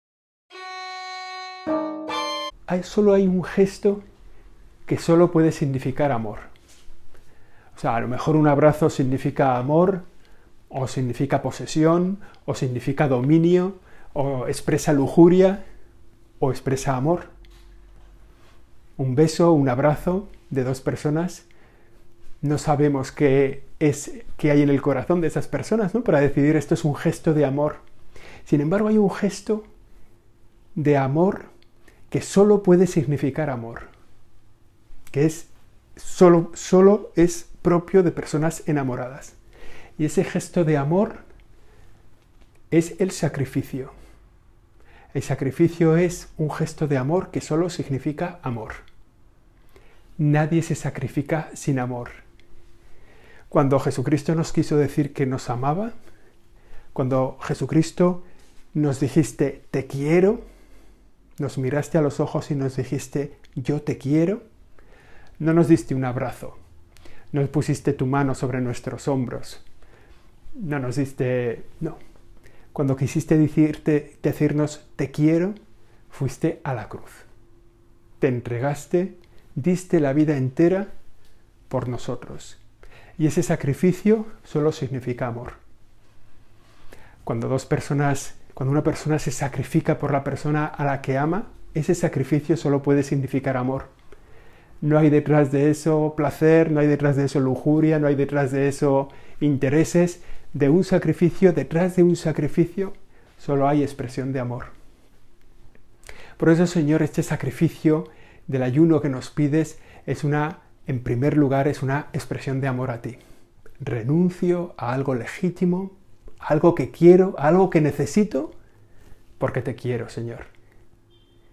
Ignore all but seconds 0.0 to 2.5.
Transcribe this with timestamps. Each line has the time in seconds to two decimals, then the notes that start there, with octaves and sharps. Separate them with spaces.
0.52 F#4
1.67 D#4 D5 A5
2.08 B4 D5 A5 C6 D6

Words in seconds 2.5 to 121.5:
hay, solo hay un gesto que solo puede significar amor. O sea, a lo mejor un abrazo significa amor, o significa posesión, o significa dominio, o expresa lujuria, o expresa amor. Un beso, un abrazo de dos personas, no sabemos qué es qué hay en el corazón de esas personas, ¿no? Para decidir esto es un gesto de amor. Sin embargo, hay un gesto de amor que solo puede significar amor, que es solo, solo es propio de personas enamoradas. Y ese gesto de amor es el sacrificio. El sacrificio es un gesto de amor que solo significa amor. Nadie se sacrifica sin amor. Cuando Jesucristo nos quiso decir que nos amaba, cuando Jesucristo nos dijiste te quiero, nos miraste a los ojos y nos dijiste, yo te quiero, no nos diste un abrazo, no pusiste tu mano sobre nuestros hombros, no nos diste, no. Cuando quisiste decirte, decirnos te quiero, fuiste a la cruz. Te entregaste, diste la vida entera por nosotros. Y ese sacrificio solo significa amor. Cuando dos personas cuando una persona se sacrifica por la persona a la que ama, ese sacrificio solo puede significar amor. No hay detrás de eso placer, no hay detrás de eso lujuria, no hay detrás de eso intereses. De un sacrificio, detrás de un sacrificio, solo hay expresión de amor. Por eso, Señor, este sacrificio del ayuno que nos pides es una, en primer lugar, es una expresión de amor a ti. Renuncio a algo legítimo, algo que quiero, algo que necesito, porque te quiero, Señor.